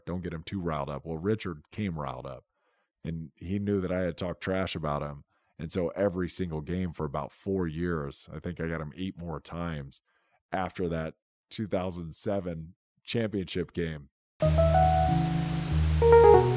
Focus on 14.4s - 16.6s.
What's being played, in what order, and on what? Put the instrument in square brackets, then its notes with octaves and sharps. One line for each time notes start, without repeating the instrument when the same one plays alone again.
[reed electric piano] D#2 D#3 D#5
E5
F#5
C#2 C#3 E3
D#2 D#3
A#4
A#4
G#4
B2 F#4